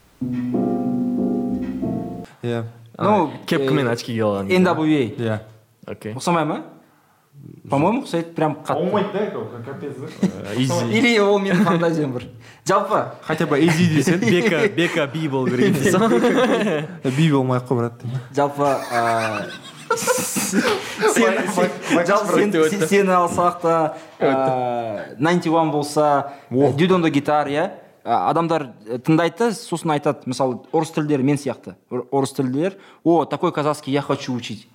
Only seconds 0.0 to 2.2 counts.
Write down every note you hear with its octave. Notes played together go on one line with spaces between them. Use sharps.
B2
G3 C4 F4 G#4
B2
G3 C4 F4 G#4
C2
A#2 F3 A3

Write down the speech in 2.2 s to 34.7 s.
иә ну кепкамен очки киіп алған. NWA иә окей ұқсамай ма по моему ұқсайды прям қатты болмайды да капец да? Изи. Или ол менің фантазиям бір жалпы хотя бы изи десең бека бека би болу керек дейсің би болмай ақ қой брат жалпы сені алсақ та ә, 91 болса О. дюдонды гитар иә адамдар э, тыңдайды да сосын айтады мысалы орыс тілдері мен сияқты Ор- орыс тілділер о такой казахский я хочу учить.